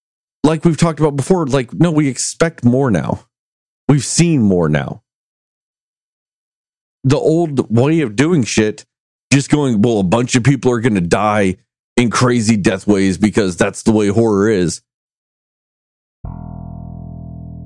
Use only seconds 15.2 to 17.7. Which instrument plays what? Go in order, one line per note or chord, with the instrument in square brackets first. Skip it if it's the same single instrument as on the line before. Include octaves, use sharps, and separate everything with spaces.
[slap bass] E1